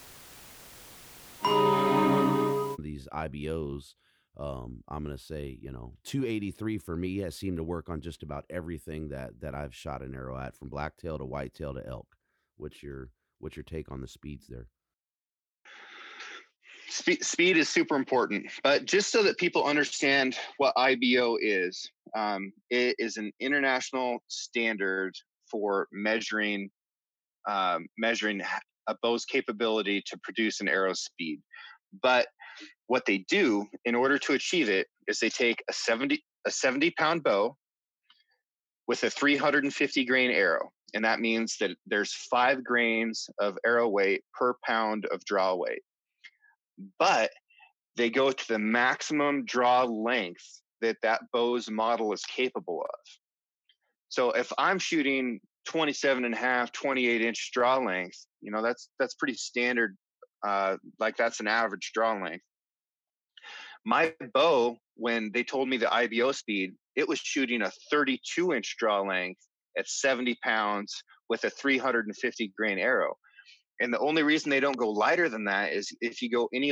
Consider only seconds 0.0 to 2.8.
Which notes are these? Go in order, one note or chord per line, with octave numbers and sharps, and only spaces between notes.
C#3 G3 D#4 G#4 B5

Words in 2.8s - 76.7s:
of these IBOs. Um, I'm gonna say, you know, 283 for me has seemed to work on just about everything that that I've shot an arrow at, from blacktail to whitetail to elk. What's your what's your take on the speeds there? Speed, speed is super important, but just so that people understand what IBO is, um, it is an international standard for measuring um, measuring a bow's capability to produce an arrow speed. But what they do in order to achieve it is they take a 70 a 70 pound bow with a 350 grain arrow and that means that there's five grains of arrow weight per pound of draw weight. But they go to the maximum draw length that that bow's model is capable of. So if i'm shooting 27 and a half 28 inch draw length you know that's that's pretty standard uh like that's an average draw length my bow when they told me the ibo speed it was shooting a 32 inch draw length at 70 pounds with a 350 grain arrow and the only reason they don't go lighter than that is if you go any